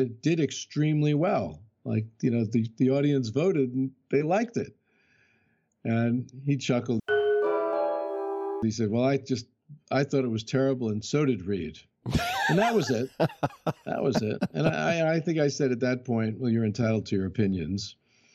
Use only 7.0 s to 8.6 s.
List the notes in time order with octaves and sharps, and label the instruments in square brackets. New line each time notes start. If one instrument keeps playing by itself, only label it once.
[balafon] G#4 [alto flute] F5
[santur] G3 E4 D5 [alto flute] C5
[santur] C#5 G#5
[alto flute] G4